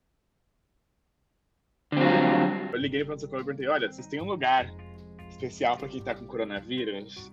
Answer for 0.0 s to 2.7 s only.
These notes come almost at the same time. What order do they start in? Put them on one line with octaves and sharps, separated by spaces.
D3 C4 F#3 F4 G3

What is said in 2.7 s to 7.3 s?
Eu liguei no pronto-socorro e perguntei, olha, vocês têm um lugar especial pra quem tá com coronavírus?